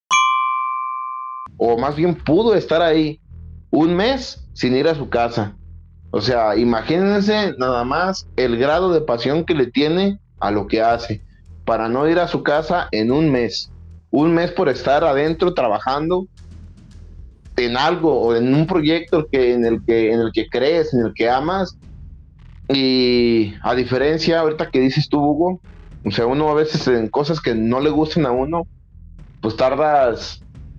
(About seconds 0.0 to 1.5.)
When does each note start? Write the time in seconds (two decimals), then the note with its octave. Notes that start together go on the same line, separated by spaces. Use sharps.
0.11 C6 D6 D7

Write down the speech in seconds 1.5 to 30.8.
o más bien pudo estar ahí, un mes sin ir a su casa. O sea, imagínense nada más el grado de pasión que le tiene a lo que hace, para no ir a su casa en un mes. Un mes por estar adentro trabajando en algo o en un proyecto que, en, el que, en el que crees, en el que amas, y a diferencia, ahorita que dices tú, Hugo, o sea, uno a veces en cosas que no le gusten a uno, pues tardas